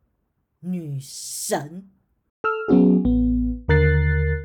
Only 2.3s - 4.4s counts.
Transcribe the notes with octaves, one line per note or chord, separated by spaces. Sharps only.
A4 E6 F6
F#3 B3 C#4 F#4 G#4
A1 B3
D#2 D3 A#4 F#6 A6 C7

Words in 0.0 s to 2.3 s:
女神，